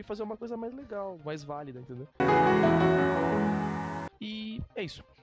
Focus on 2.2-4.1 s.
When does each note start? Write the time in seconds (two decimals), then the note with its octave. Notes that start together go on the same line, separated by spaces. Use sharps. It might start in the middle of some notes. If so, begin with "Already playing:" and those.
Already playing: E2 C#3 G#3 F#4 B4
2.28 E3 G#4
2.45 G#3 F#4
2.63 E2 E4
2.80 F#2 F#4
2.98 F#2
3.15 E3
3.32 G#3